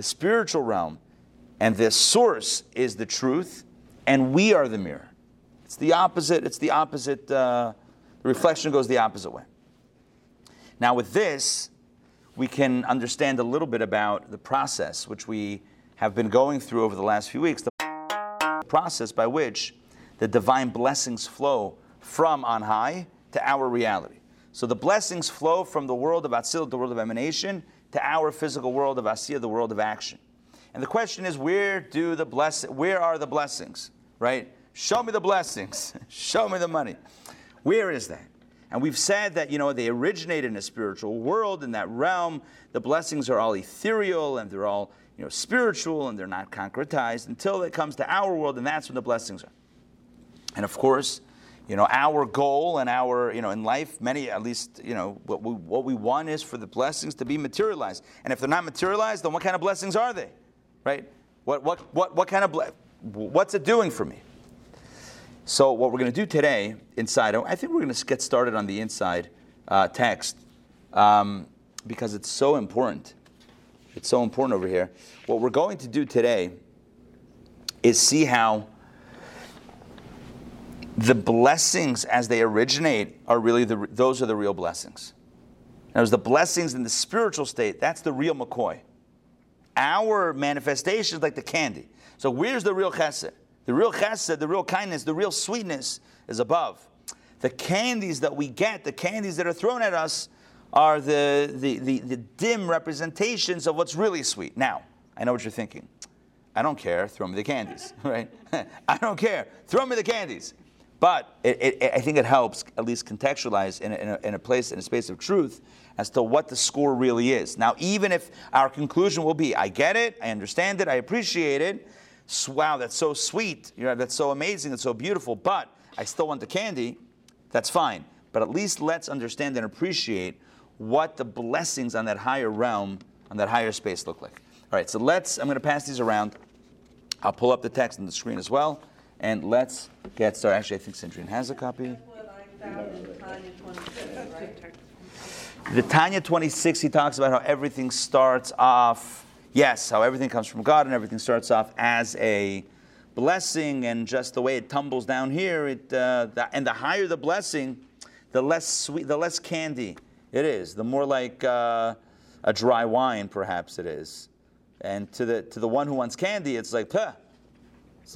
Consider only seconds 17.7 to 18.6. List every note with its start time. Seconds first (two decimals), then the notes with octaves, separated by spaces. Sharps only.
17.80 D#3
18.10 G#3
18.41 D#3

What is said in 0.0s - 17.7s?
spiritual realm and the source is the truth, and we are the mirror. It's the opposite, it's the opposite, uh, the reflection goes the opposite way. Now, with this, we can understand a little bit about the process which we have been going through over the last few weeks, the